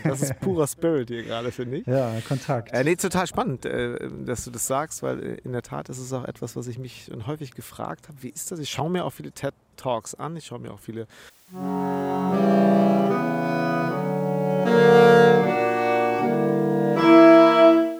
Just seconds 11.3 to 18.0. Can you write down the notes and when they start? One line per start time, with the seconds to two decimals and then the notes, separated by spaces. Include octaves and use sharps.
11.51 F#2 C#3 F#3
12.29 C#3 E3 G3
13.07 C#3 E3 B3
13.85 D3 F#3 C#4
14.63 D3 F#3 A#3
15.41 A#2 A#3 D4 F#4
16.18 D3 G3 A#3 E4
16.96 E3 A#3 E4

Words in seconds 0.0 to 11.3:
Das ist purer Spirit hier gerade finde ich. Ja, Kontakt. Äh, nee, total spannend, äh, dass du das sagst, weil äh, in der Tat ist es auch etwas, was ich mich häufig gefragt habe. Wie ist das? Ich schaue mir auch viele TED Talks an, ich schaue mir auch viele,